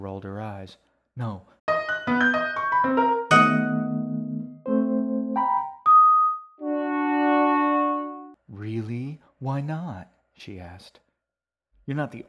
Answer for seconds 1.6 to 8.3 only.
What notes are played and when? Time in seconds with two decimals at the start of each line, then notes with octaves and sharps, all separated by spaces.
1.68 D#5
1.89 F#6
2.07 B3
2.21 G6
2.34 D#5
2.56 C#6
2.72 B5
2.84 C4
2.97 A#4
3.31 D#3 A3 B3 D#5 F#5
4.66 A3 C4 C5
5.36 G5 A#5 B5
5.86 D#6
6.61 D4 F#4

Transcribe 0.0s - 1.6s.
rolled her eyes. No,